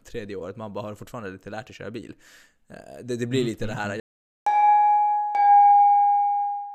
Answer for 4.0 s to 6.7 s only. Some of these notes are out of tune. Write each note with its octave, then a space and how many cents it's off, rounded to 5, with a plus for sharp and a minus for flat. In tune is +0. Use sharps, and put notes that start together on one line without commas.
G#5 +5
G#5 -35